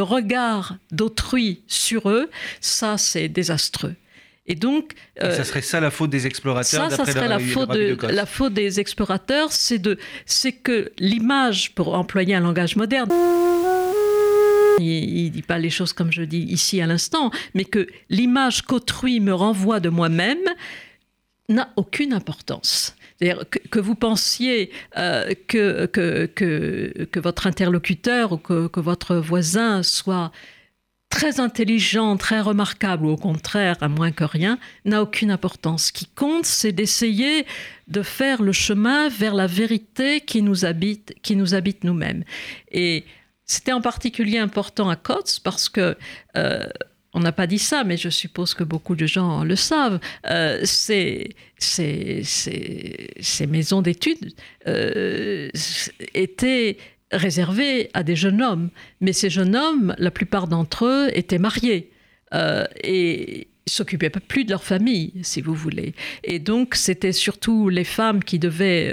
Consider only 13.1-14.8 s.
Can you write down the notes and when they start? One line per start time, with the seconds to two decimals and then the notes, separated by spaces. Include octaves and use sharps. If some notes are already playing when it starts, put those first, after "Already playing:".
Already playing: F4
13.63 F#4
13.93 G#4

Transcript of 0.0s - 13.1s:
regard d'autrui sur eux, ça c'est désastreux. Et donc, ça euh, serait ça la faute des explorateurs. Ça, ça serait la, faute de, la faute des explorateurs, c'est de, c'est que l'image, pour employer un langage moderne,